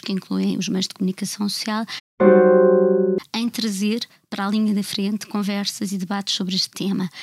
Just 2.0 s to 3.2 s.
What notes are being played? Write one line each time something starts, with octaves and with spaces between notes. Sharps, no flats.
F#3 G3 D#4 F#4 C5 D5